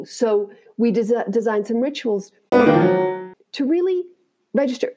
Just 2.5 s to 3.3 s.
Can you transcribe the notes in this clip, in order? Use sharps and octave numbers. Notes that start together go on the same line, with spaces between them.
B3
A#3
D#3
F3
F#3